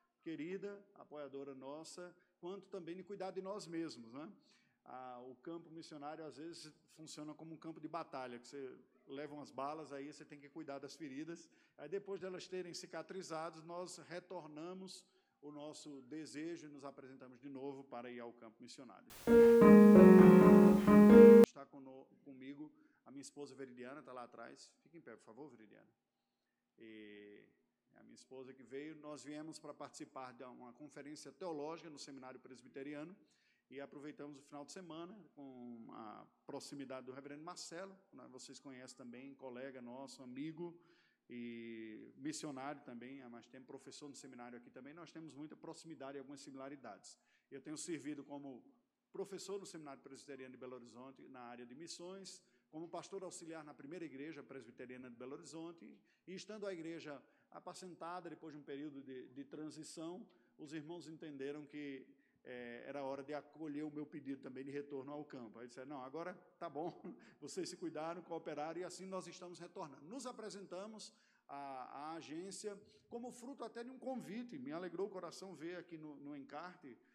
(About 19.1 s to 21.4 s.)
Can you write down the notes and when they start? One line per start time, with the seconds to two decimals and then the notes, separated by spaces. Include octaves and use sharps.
19.27 A#3
19.61 G#3
19.95 F#3
20.19 F3
20.41 G#3
20.87 G#3
21.10 A#3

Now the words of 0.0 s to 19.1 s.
querida, apoiadora nossa, quanto também de cuidar de nós mesmos. Né? Ah, o campo missionário, às vezes, funciona como um campo de batalha, que você leva umas balas, aí você tem que cuidar das feridas. Aí, depois delas terem cicatrizado, nós retornamos o nosso desejo e nos apresentamos de novo para ir ao campo missionário.